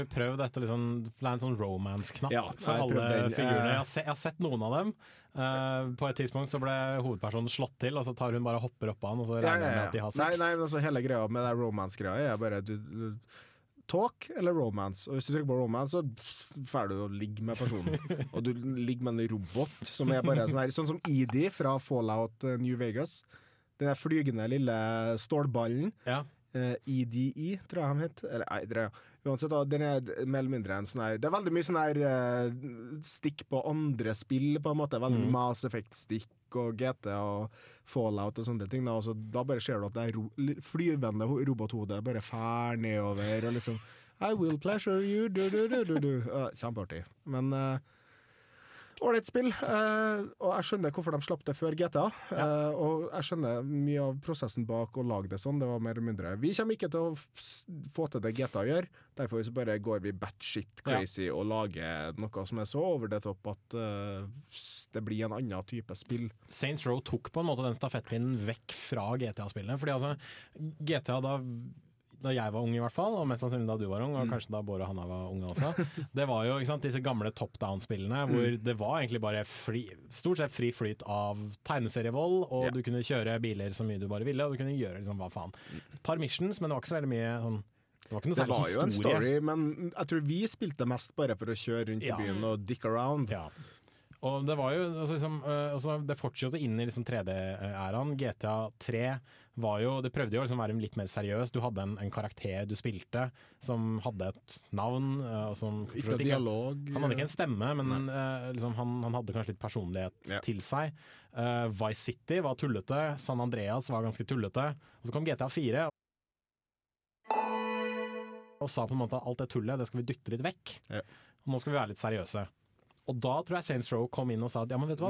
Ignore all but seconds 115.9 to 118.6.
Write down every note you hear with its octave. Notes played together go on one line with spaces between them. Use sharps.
A3 B4 A5